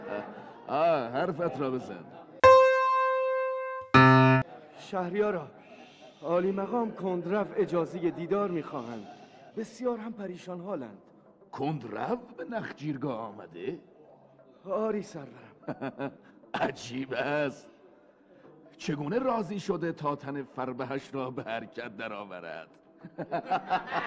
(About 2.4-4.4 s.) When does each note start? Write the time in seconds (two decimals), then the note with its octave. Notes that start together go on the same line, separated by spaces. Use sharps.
2.44 C5
3.94 C3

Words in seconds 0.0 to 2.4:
آه حرفت را بزن.